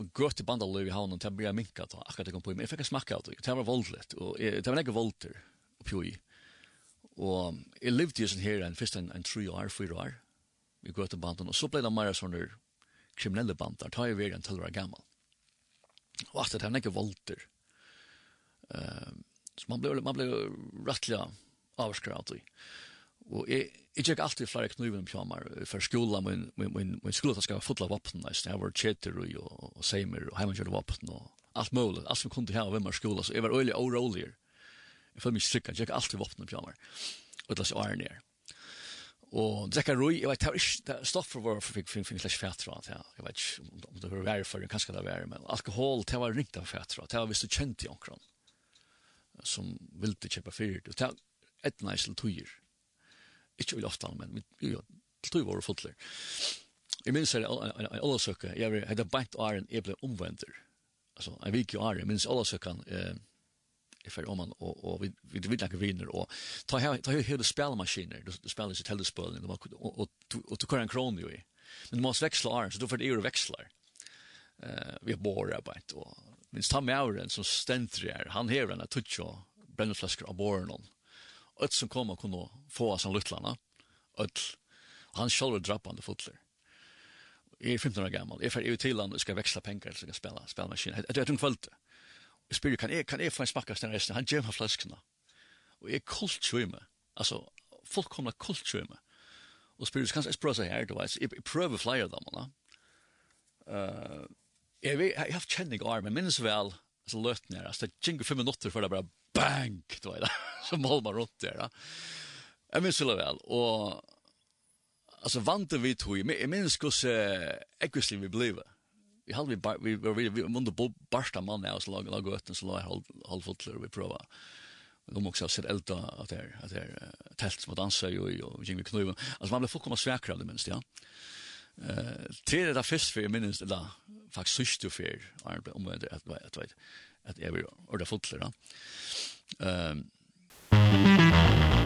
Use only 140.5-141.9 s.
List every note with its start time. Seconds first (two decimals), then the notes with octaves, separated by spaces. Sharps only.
140.72 G#2
140.92 G2
141.05 G3
141.19 E3
141.32 E2
141.45 G#1
141.56 D#2
141.71 A#1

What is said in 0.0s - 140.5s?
gott i bandar löv i havnen till börja minka då akkurat kom på mig fick jag smaka av det det var våldligt och det var inte våldter och pjoj och jag levde ju sen här en först en en tre år fyra år vi går till banden och så blev det mer såna kriminella bandar tar ju vägen till våra gammal och att det var inte våldter eh så man blev man blev rättliga avskräckt Og jeg, jeg gikk alltid flere knuven på meg for skolen, min, min, min, min skolen skal være full av våpen, jeg var kjeter og, og, og seimer og heimannkjørte våpen, og alt mulig, alt som kunne ha ved meg skolen, så jeg var øyelig årolig. Jeg følte meg strikken, jeg gikk alltid våpen på meg, og det var nere. Og drekka roi, jeg vet, det var ikke stoff for vår fikk fink fink slags fætra, jeg vet ikke om det var verre for, kanskje det var verre, men alkohol, det var ringt av fætra, det var hvis du kjente i omkron, som ville kjøpe fyrt, og det var etnæsel tøyer, ikke vil ofte, men vi var til tog våre fotler. Jeg minns her, en olasøkke, jeg var, hadde beint åren, jeg ble omvendt. Altså, en vik jo åren, jeg minns olasøkken, eh, i för om han, og och vi vi vill lägga vinner og ta her ta här hela spelmaskiner du spiller sitt hällespel og och och och du kører en kron jo i. men du måste veksle åren, så du får det är växlar eh vi har båret på og minns ta med åren som ständrar han hever den att toucha brännflaskor av borren öll som kom og kunne få oss han luttlarna. öll, han sjálfur drappande fotler. Jeg er 15 år gammal, jeg fer i til han og skal veksla pengar eller skal spela, spela maskin. Jeg er tungt kvöld. Jeg spyr, kan jeg, kan jeg få en smakka stenar resten? Han gjemmer flaskna. Og jeg kult tjøyme, altså, fullkomna kult tjøyme. Og spyr, kan jeg språa seg her, du veis, jeg prøver flyer dem, da. Uh, jeg, jeg har haft kjenning av, armen, minnes vel, altså løtner, altså, det gjengur fem minutter før det bare bang, du vet, så mål man rundt der, da. Jeg minns det vel, og alltså vant vi tog, jeg minns hvordan ekvislig vi blev. Vi hade vi, vi, vi, vi måtte barsta mannen av oss lag, lag gøtten, så la jeg halv, halvfotler vi prøva. Vi kom också sett älta att det är, att det är tält som att dansa ju och Jimmy Knuven. Alltså man blev fullkomna sväkrad det minst, ja. Eh, till det där fest för minst det där faktiskt syster för om det att vet at jeg vil ordre fotler da. Um,